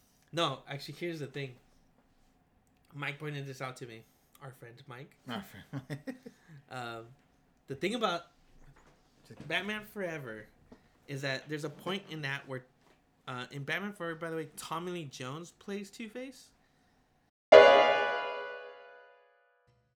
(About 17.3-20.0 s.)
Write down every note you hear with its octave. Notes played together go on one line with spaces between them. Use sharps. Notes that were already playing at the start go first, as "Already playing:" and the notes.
G#4 B4 C#5 D5 F5